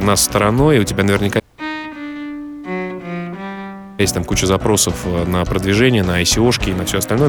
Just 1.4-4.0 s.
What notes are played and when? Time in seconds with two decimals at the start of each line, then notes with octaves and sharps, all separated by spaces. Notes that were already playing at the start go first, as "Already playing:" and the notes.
1.59 D#4
1.95 D4
2.65 F#3
3.01 F3
3.36 G3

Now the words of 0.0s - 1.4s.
нас стороной. У тебя наверняка